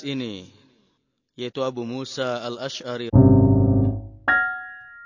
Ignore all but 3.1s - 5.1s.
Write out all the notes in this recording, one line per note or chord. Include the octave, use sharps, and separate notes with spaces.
G#1 F#2 C3 G3
F#5 F6 G#6 A#6